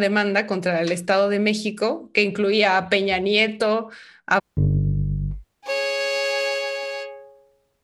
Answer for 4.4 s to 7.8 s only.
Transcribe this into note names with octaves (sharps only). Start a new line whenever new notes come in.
G1
G#4 C#5